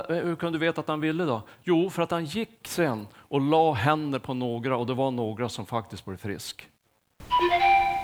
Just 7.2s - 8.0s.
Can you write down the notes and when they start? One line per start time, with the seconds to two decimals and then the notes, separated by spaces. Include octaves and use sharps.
7.31 B5
7.40 F4
7.50 F5
7.60 G5